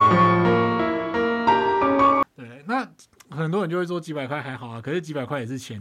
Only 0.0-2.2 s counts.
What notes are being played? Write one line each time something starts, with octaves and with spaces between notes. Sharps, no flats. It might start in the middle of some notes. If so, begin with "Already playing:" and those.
Already playing: A2 C#6
F3
A#3
E4
A#3
G4 A#5
C#4 D6
C#6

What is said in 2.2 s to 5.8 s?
对啊。对，那很多人就会说几百块还好啊，可是几百块也是钱。